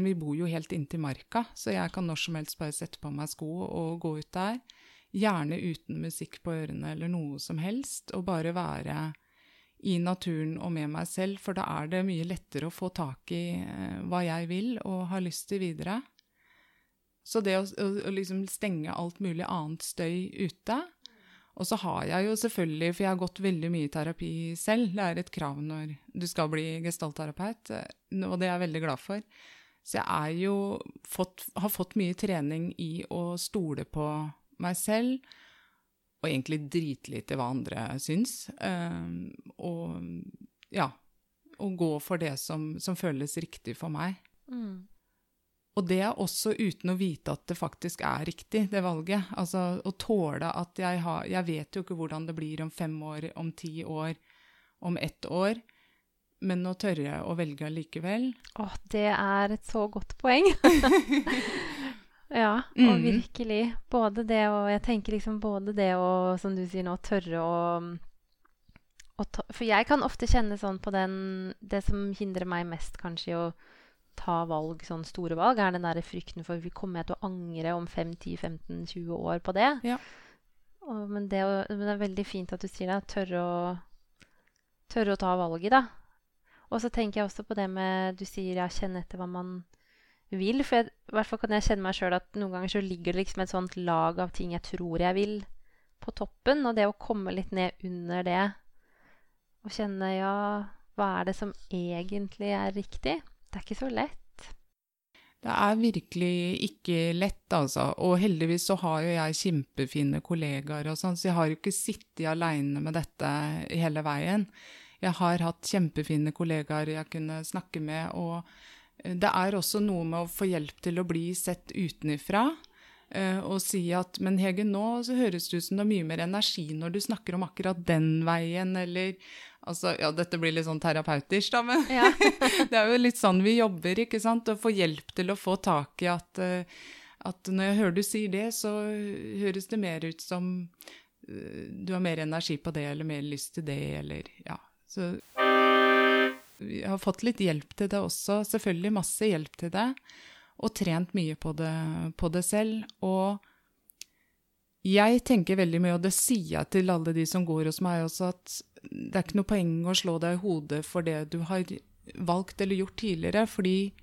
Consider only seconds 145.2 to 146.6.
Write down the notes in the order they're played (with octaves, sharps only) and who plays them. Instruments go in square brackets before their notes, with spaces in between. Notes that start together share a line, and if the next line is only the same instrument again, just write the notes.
[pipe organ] C4 D#4 G4 D5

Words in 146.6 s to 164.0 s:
jeg har fått litt hjelp til det også, selvfølgelig masse hjelp til det, og trent mye på det, på det selv. Og jeg tenker veldig mye, og det sier jeg til alle de som går hos meg også, at det er ikke noe poeng å slå deg i hodet for det du har valgt eller gjort tidligere, fordi